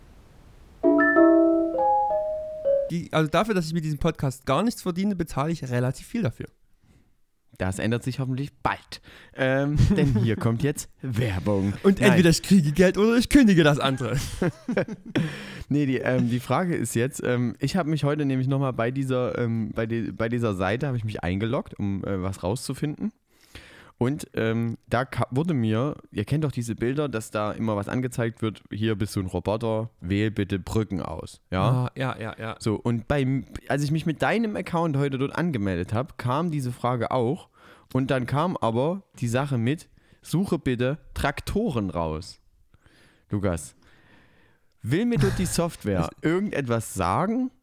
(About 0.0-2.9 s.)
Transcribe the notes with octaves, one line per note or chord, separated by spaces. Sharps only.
D4 F4 G#4 E5
E6 A6
E4 G4 D#5 E5 E6
C5 G#5
D#5
C#5 D5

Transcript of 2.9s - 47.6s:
also dafür, dass ich mit diesem Podcast gar nichts verdiene, bezahle ich relativ viel dafür. Das ändert sich hoffentlich bald. Ähm, denn hier kommt jetzt Werbung. Und Nein. entweder ich kriege Geld oder ich kündige das andere. Nee, die, ähm, die Frage ist jetzt, ähm, ich habe mich heute nämlich nochmal bei dieser, ähm, bei, die, bei dieser Seite habe ich mich eingeloggt, um äh, was rauszufinden. Und ähm, da wurde mir, ihr kennt doch diese Bilder, dass da immer was angezeigt wird, hier bist du ein Roboter, wähl bitte Brücken aus. Ja. Ah, ja, ja, ja. So, und beim, als ich mich mit deinem Account heute dort angemeldet habe, kam diese Frage auch. Und dann kam aber die Sache mit, suche bitte Traktoren raus. Lukas, will mir dort die Software irgendetwas sagen?